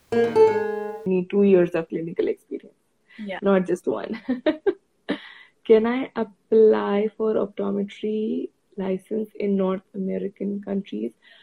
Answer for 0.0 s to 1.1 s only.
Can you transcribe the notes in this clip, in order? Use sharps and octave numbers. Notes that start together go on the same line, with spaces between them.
A#3
D#3
A4
G#3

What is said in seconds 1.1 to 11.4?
need two years of clinical experience, yeah. not just one. can I apply for optometry license in North American countries